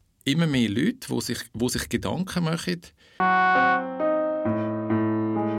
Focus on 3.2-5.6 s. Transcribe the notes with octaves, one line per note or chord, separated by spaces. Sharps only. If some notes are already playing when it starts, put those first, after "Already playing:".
Already playing: F#3 E4 F#4
C4
D#4
A2
A2
G#3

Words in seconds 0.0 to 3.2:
immer mehr Leute, die sich, wo sich Gedanken machen,